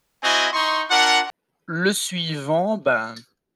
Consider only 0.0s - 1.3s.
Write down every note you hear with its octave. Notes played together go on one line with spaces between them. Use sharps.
C4 E4 F#4 D#5 G#5
D#4 C6 C#6
D4 F4 A#4 F#5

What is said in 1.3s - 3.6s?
le suivant, ben,